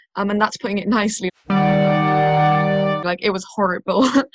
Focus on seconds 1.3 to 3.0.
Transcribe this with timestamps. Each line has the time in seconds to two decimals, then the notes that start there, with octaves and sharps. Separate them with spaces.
1.50 D#3 G3 D5 F#5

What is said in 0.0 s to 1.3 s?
Um, and that's putting it nicely.